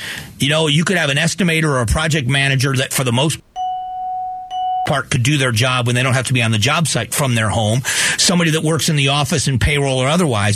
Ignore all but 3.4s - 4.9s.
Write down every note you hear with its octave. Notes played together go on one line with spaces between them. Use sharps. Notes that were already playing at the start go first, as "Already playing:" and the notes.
F#5
F#5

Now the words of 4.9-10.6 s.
part, could do their job when they don't have to be on the job site from their home. Somebody that works in the office and payroll or otherwise.